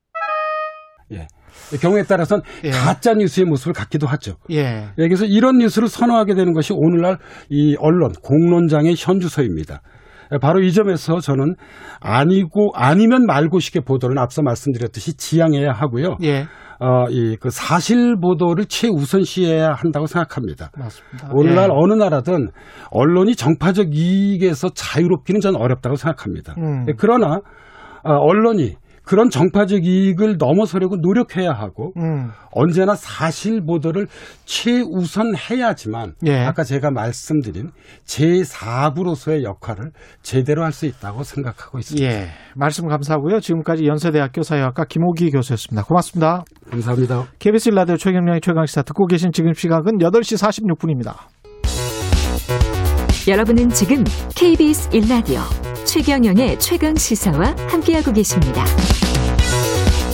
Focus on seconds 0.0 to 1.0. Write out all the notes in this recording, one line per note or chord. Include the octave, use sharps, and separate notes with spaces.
E5
G#5
D#5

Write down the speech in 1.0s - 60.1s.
예. 경우에 따라서는 예. 가짜 뉴스의 모습을 갖기도 하죠. 예. 예, 그래서 이런 뉴스를 선호하게 되는 것이 오늘날 이 언론 공론장의 현주소입니다. 바로 이 점에서 저는 아니고 아니면 말고식의 보도는 앞서 말씀드렸듯이 지양해야 하고요. 예. 어, 이 그 사실 보도를 최우선시해야 한다고 생각합니다. 맞습니다. 오늘날 예. 어느 나라든 언론이 정파적 이익에서 자유롭기는 저는 어렵다고 생각합니다. 음. 그러나 어, 언론이 그런 정파적 이익을 넘어서려고 노력해야 하고 음. 언제나 사실 보도를 최우선 해야지만 예. 아까 제가 말씀드린 제4부로서의 역할을 제대로 할 수 있다고 생각하고 있습니다. 예. 말씀 감사하고요. 지금까지 연세대학교 사회학과 김호기 교수였습니다. 고맙습니다. 감사합니다. KBS 라디오 최경량의 최강시사 듣고 계신 지금 시각은 8시 46분입니다. 여러분은 지금 KBS 1라디오 최경영의 최강 시사와 함께하고 계십니다.